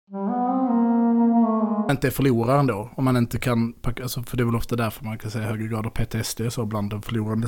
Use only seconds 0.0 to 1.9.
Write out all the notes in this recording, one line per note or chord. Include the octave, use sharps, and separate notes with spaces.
G3
B3
C4
A#3
A#3
A3
G#3